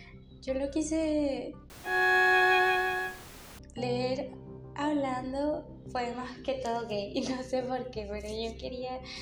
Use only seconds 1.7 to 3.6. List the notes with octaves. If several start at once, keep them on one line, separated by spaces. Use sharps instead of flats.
F#4 G#5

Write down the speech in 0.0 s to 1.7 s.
yo lo quise